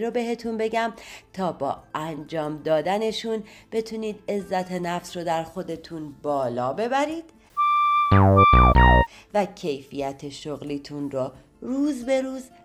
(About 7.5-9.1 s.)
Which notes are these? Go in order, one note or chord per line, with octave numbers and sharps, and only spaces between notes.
D6
G2
D6
B1
B1 A#5